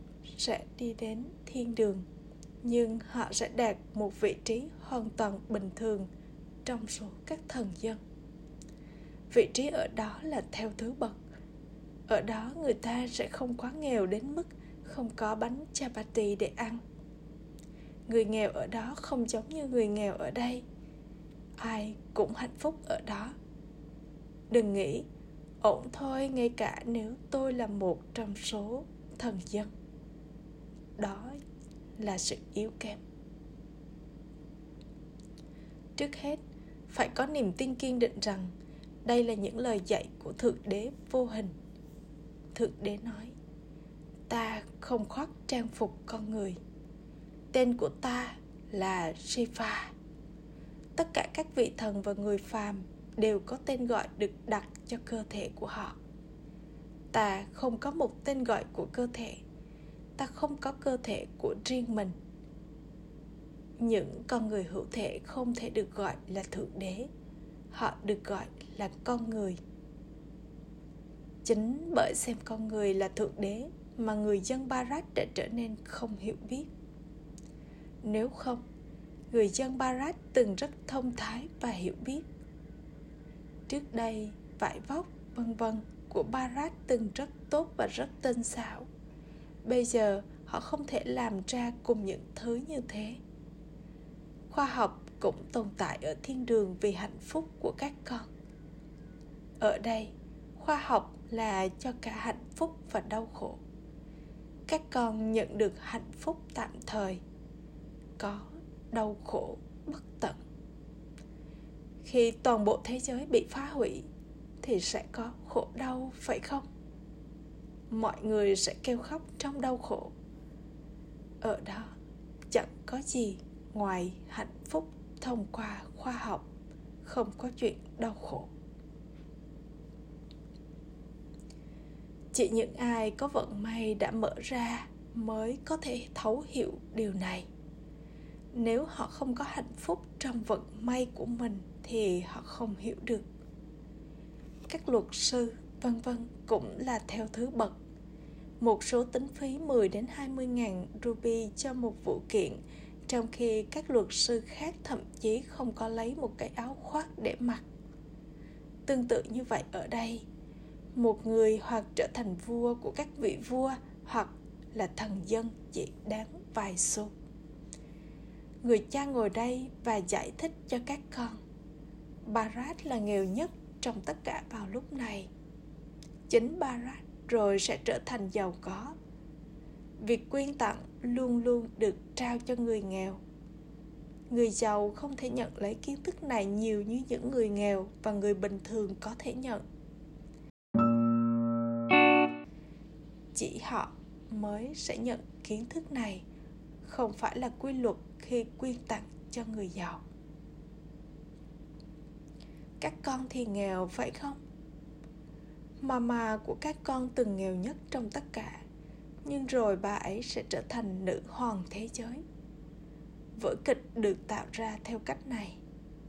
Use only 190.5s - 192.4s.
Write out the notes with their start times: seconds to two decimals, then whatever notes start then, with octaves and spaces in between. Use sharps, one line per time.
190.74 A#2 E6
191.91 D4 F#4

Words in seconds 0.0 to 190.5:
sẽ đi đến thiên đường, nhưng họ sẽ đạt một vị trí hoàn toàn bình thường trong số các thần dân. Vị trí ở đó là theo thứ bậc. Ở đó người ta sẽ không quá nghèo đến mức không có bánh chapati để ăn. Người nghèo ở đó không giống như người nghèo ở đây. Ai cũng hạnh phúc ở đó. Đừng nghĩ ổn thôi, ngay cả nếu tôi là một trong số thần dân. Đó là sự yếu kém. Trước hết, phải có niềm tin kiên định rằng đây là những lời dạy của thượng đế vô hình. Thượng đế nói, ta không khoác trang phục con người. Tên của ta là shiva. Tất cả các vị thần và người phàm đều có tên gọi được đặt cho cơ thể của họ. Ta không có một tên gọi của cơ thể. Ta không có cơ thể của riêng mình. Những con người hữu thể không thể được gọi là thượng đế. Họ được gọi là con người. Chính bởi xem con người là thượng đế mà người dân Barat đã trở nên không hiểu biết. Nếu không, người dân Barat từng rất thông thái và hiểu biết. Trước đây, vải vóc, vân vân của Barat từng rất tốt và rất tinh xảo. Bây giờ, họ không thể làm ra cùng những thứ như thế. Khoa học cũng tồn tại ở thiên đường vì hạnh phúc của các con. Ở đây, khoa học là cho cả hạnh phúc và đau khổ các con nhận được hạnh phúc tạm thời có đau khổ bất tận khi toàn bộ thế giới bị phá hủy, thì sẽ có khổ đau, phải không? Mọi người sẽ kêu khóc trong đau khổ. Ở đó, chẳng có gì ngoài hạnh phúc thông qua khoa học, không có chuyện đau khổ. Chỉ những ai có vận may đã mở ra mới có thể thấu hiểu điều này. Nếu họ không có hạnh phúc trong vận may của mình thì họ không hiểu được. Các luật sư, vân vân, cũng là theo thứ bậc. Một số tính phí 10 đến 20 ngàn ruby cho một vụ kiện, trong khi các luật sư khác thậm chí không có lấy một cái áo khoác để mặc. Tương tự như vậy ở đây, một người hoặc trở thành vua của các vị vua hoặc là thần dân chỉ đáng vài xu. Người cha ngồi đây và giải thích cho các con barat là nghèo nhất trong tất cả vào lúc này. Chính barat rồi sẽ trở thành giàu có. Việc quyên tặng luôn luôn được trao cho người nghèo. Người giàu không thể nhận lấy kiến thức này nhiều như những người nghèo và người bình thường có thể nhận.